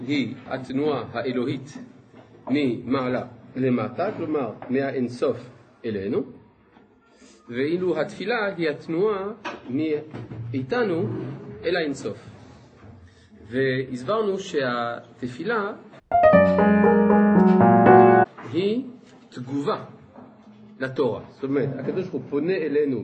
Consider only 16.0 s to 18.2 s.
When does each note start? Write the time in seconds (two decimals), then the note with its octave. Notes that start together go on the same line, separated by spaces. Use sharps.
16.12 F5
16.23 D#5
16.33 F#2 D5
16.58 G#3
16.84 G#3 A#4
17.10 G#3
17.35 F#3
17.60 A#2
17.86 A#2 F#4